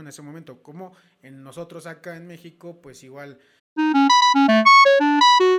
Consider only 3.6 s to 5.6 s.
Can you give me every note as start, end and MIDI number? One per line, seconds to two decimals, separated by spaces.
3.78 3.93 63
3.94 4.06 61
4.10 4.19 83
4.22 4.33 83
4.35 4.45 61
4.49 4.61 57
4.66 4.82 85
4.85 4.98 73
5.00 5.19 62
5.20 5.35 83
5.40 5.56 66